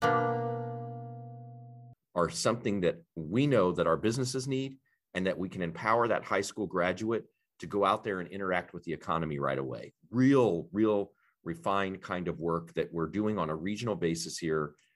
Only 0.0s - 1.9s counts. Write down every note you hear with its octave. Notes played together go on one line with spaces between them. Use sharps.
B2 A#3 D4 F5